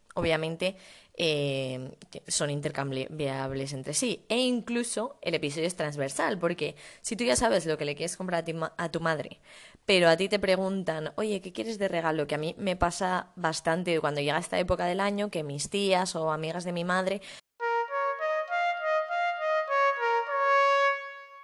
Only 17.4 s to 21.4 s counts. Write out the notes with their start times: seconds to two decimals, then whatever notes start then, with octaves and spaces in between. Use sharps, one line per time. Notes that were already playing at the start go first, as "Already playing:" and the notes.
17.61 A#4
17.91 C#5
18.20 D#5
18.50 F5
18.80 D#5
19.10 F5
19.40 D#5
19.69 C#5
19.99 A#4
20.29 C#5